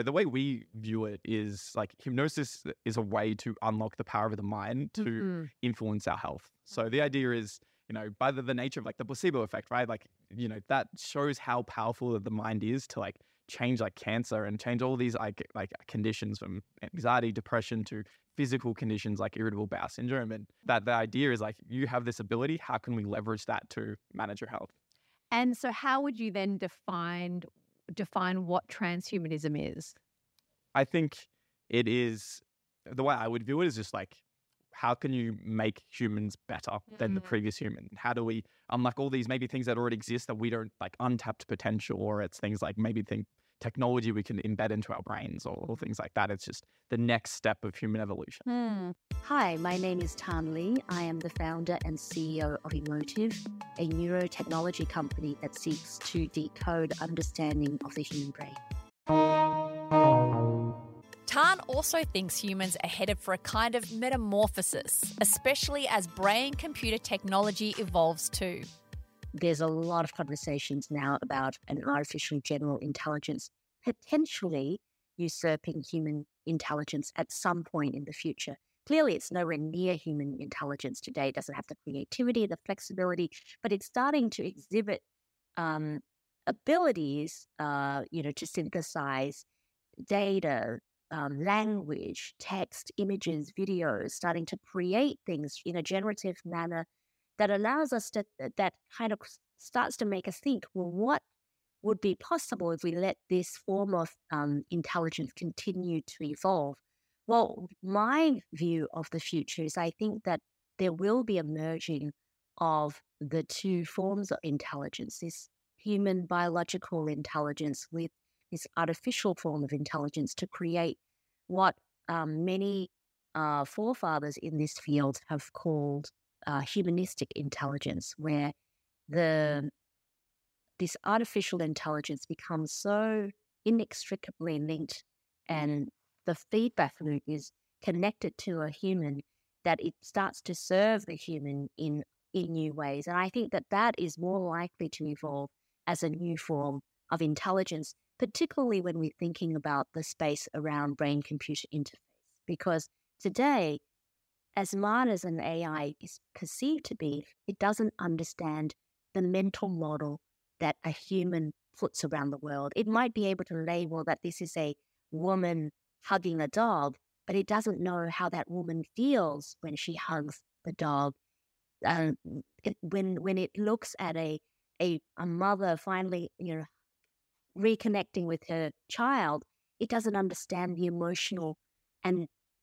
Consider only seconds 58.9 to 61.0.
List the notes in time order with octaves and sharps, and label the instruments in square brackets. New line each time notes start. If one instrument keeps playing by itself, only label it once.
[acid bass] D#3 [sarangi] D#4
[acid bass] D#3 [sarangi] D#4
[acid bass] C#3
B2
A#2